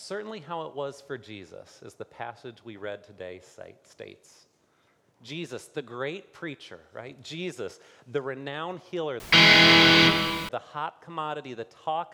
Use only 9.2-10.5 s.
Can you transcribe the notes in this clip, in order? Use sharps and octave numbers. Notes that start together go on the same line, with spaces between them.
E3 G#3